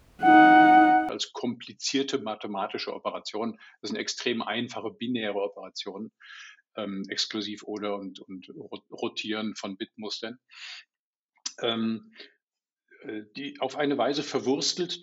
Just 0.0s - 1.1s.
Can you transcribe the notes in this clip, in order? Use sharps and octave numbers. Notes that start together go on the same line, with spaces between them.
D#4 F#5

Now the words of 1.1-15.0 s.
als komplizierte mathematische Operationen, das sind extrem einfache binäre Operationen, ähm, exklusiv oder und, und rotieren von Bitmustern. Ähm, äh, die auf eine Weise verwurstelt,